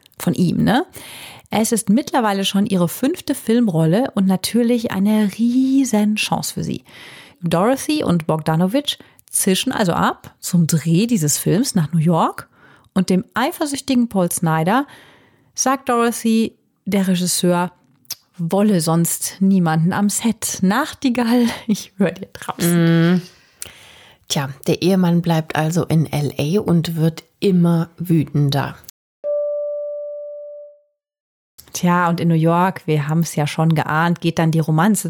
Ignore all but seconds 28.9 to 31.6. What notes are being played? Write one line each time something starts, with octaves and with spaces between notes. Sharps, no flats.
D5